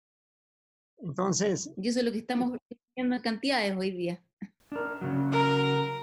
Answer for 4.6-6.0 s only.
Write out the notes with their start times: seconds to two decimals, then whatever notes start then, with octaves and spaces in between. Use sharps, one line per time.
4.72 D4 A#4
5.01 C#3 F#3
5.32 A#4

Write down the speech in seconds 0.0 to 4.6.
Entonces... Y eso es lo que estamos viendo en cantidades hoy día.